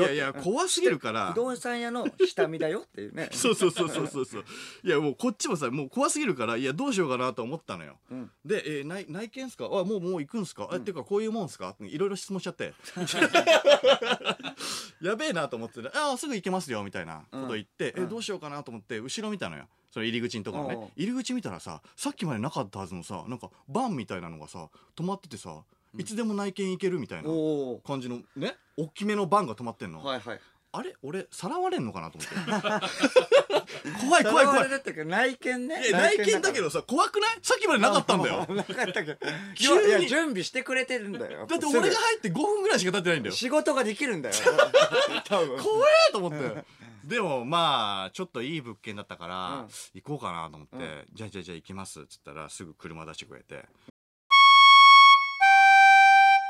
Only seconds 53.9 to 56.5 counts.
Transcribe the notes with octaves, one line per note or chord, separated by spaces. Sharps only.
C#6
G5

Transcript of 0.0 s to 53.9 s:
いやいや、怖すぎるから。不動産屋の下見だよっていうね。そうそうそうそうそうそう。いや、もうこっちもさ、もう怖すぎるから、いや、どうしようかなと思ったのよ。んで、えー内、内見っすか？あ、もう、もう行くんすか、え、っていうか、こういうもんっすか？いろいろ質問しちゃって。やべえなと思って、あ、すぐ行けますよ、みたいなこと言って、え、どうしようかなと思って、後ろ見たのよ。その入り口のところね。入り口見たらさ、さっきまでなかったはずのさ、なんか、バンみたいなのがさ、止まっててさ、いつでも内見行けるみたいな。感じの、ね、大きめのバンが止まってんの。はいはい。あれ？俺、さらわれんのかなと思って。怖い怖い怖い。内見ね。いや内見だけど。どさ、怖くない？さっきまでなかったんだよ。なかったけど。急にいや、準備してくれてるんだよ。だって俺が入って5分ぐらいしか経ってないんだよ。仕事ができるんだよ。多分。怖えと思って。でもまあ、ちょっといい物件だったから、うん行こうかなと思って、じゃあじゃあじゃあ行きますっつったらすぐ車出してくれて、